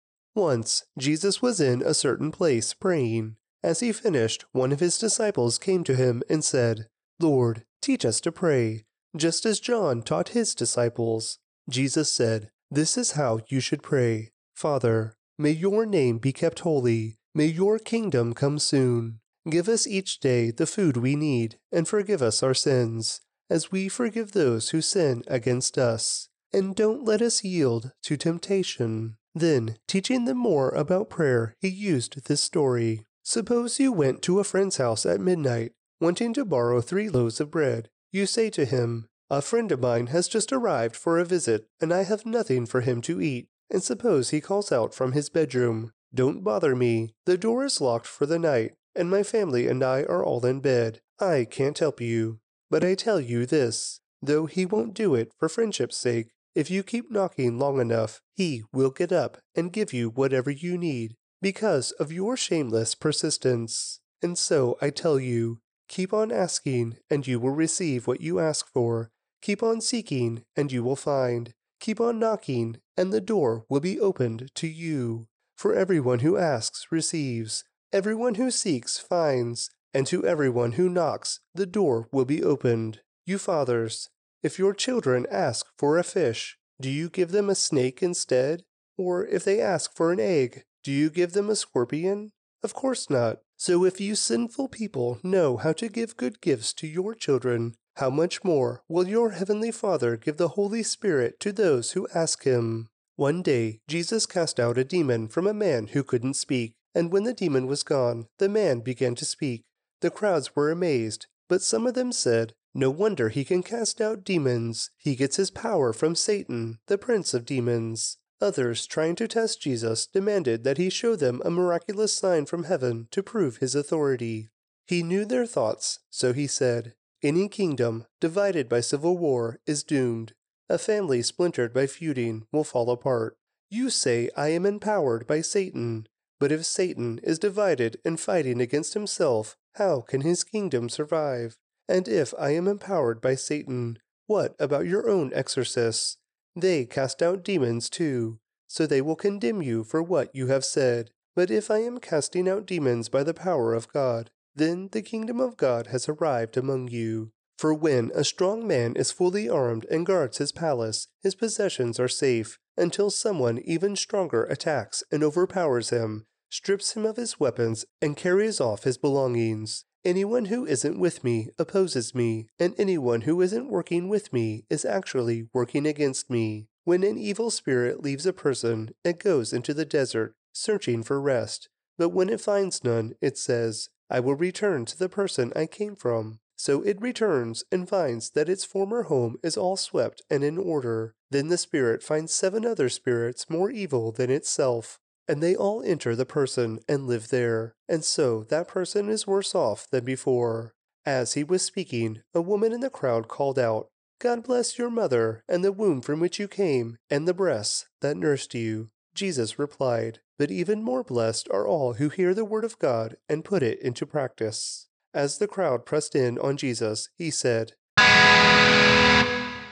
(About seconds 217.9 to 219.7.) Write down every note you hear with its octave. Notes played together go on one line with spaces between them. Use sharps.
G#3 B3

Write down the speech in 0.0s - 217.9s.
Once Jesus was in a certain place praying. As he finished, one of his disciples came to him and said, Lord, teach us to pray, just as John taught his disciples. Jesus said, This is how you should pray Father, May your name be kept holy. May your kingdom come soon. Give us each day the food we need, and forgive us our sins, as we forgive those who sin against us. And don't let us yield to temptation. Then, teaching them more about prayer, he used this story. Suppose you went to a friend's house at midnight, wanting to borrow three loaves of bread. You say to him, A friend of mine has just arrived for a visit, and I have nothing for him to eat and suppose he calls out from his bedroom, Don't bother me, the door is locked for the night, and my family and I are all in bed. I can't help you. But I tell you this, though he won't do it for friendship's sake, if you keep knocking long enough, he will get up and give you whatever you need, because of your shameless persistence. And so I tell you, keep on asking, and you will receive what you ask for. Keep on seeking, and you will find. Keep on knocking, and the door will be opened to you. For everyone who asks receives, everyone who seeks finds, and to everyone who knocks the door will be opened. You fathers, if your children ask for a fish, do you give them a snake instead? Or if they ask for an egg, do you give them a scorpion? Of course not. So if you sinful people know how to give good gifts to your children, how much more will your heavenly Father give the Holy Spirit to those who ask him? One day, Jesus cast out a demon from a man who couldn't speak, and when the demon was gone, the man began to speak. The crowds were amazed, but some of them said, No wonder he can cast out demons. He gets his power from Satan, the prince of demons. Others, trying to test Jesus, demanded that he show them a miraculous sign from heaven to prove his authority. He knew their thoughts, so he said, any kingdom divided by civil war is doomed. A family splintered by feuding will fall apart. You say I am empowered by Satan, but if Satan is divided and fighting against himself, how can his kingdom survive? And if I am empowered by Satan, what about your own exorcists? They cast out demons too, so they will condemn you for what you have said. But if I am casting out demons by the power of God, then the kingdom of God has arrived among you. For when a strong man is fully armed and guards his palace, his possessions are safe, until someone even stronger attacks and overpowers him, strips him of his weapons, and carries off his belongings. Anyone who isn't with me opposes me, and anyone who isn't working with me is actually working against me. When an evil spirit leaves a person, it goes into the desert, searching for rest. But when it finds none, it says, I will return to the person I came from. So it returns and finds that its former home is all swept and in order. Then the spirit finds seven other spirits more evil than itself, and they all enter the person and live there. And so that person is worse off than before. As he was speaking, a woman in the crowd called out, God bless your mother, and the womb from which you came, and the breasts that nursed you. Jesus replied, But even more blessed are all who hear the word of God and put it into practice. As the crowd pressed in on Jesus, he said,